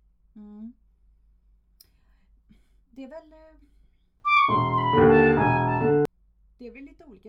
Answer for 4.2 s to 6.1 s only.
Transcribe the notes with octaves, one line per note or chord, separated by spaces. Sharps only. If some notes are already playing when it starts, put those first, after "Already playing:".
D6
C#6
E1 C6
C6
B5
D#2 D3
A5
E1 G#5
A5
D3